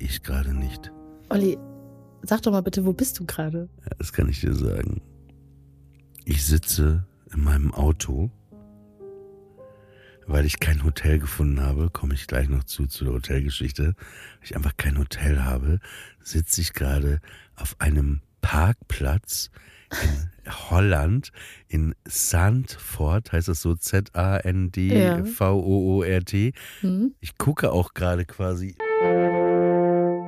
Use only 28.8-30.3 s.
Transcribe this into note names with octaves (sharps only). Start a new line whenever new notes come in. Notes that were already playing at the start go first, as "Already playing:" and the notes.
Already playing: A4
F3
F3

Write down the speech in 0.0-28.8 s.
ich gerade nicht. Olli, sag doch mal bitte, wo bist du gerade? Ja, das kann ich dir sagen. Ich sitze in meinem Auto, weil ich kein Hotel gefunden habe, komme ich gleich noch zu, zu der Hotelgeschichte, weil ich einfach kein Hotel habe, sitze ich gerade auf einem Parkplatz in Holland, in Sandford, heißt das so Z-A-N-D-V-O-O-R-T. Hm? Ich gucke auch gerade quasi,